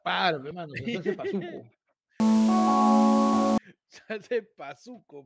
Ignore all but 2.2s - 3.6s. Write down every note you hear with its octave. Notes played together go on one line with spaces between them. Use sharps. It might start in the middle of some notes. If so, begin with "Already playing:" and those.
Already playing: A2 A3 A4 B4
F#4
E4
A2 A3 C#4
A2 A3